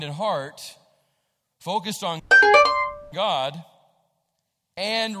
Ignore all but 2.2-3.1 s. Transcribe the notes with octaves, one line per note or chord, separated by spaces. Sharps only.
G5
G#4
D5
C6